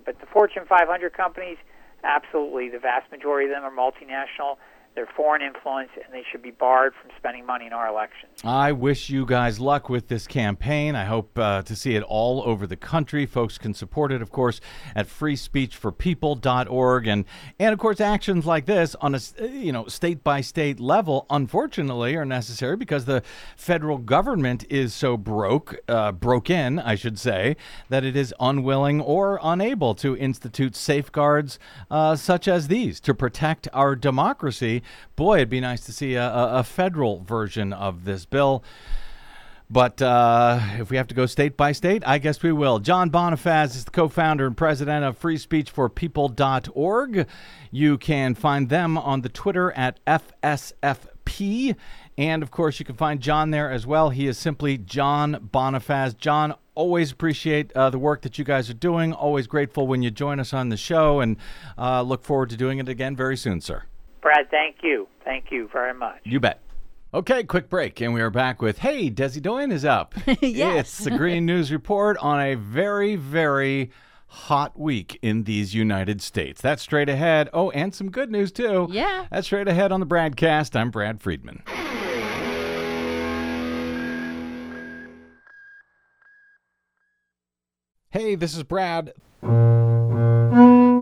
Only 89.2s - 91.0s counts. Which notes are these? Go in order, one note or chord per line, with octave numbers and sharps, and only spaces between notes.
A#2
A#2
B3